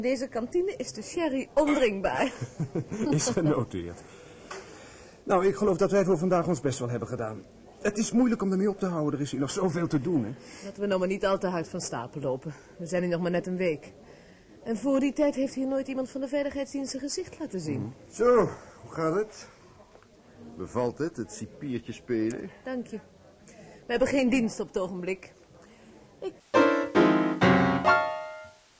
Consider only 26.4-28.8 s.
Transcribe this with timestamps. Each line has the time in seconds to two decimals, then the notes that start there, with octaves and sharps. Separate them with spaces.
26.54 C#4 D4 E4 A#4 C5 D5
26.95 D#3 F3 G#3 C4 D#4 E4
27.41 C#2 F#2 C3 F#3
27.85 D#5 F5 A5 C#6 F6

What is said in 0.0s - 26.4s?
deze kantine is de sherry ondringbaar. is genoteerd. Nou, ik geloof dat wij voor vandaag ons best wel hebben gedaan. Het is moeilijk om ermee op te houden, er is hier nog zoveel te doen, hè. Laten we nou maar niet al te hard van stapel lopen. We zijn hier nog maar net een week. En voor die tijd heeft hier nooit iemand van de veiligheidsdienst zijn gezicht laten zien. Zo, hoe gaat het? Bevalt het, het cipiertje spelen? Dank je. We hebben geen dienst op het ogenblik. Ik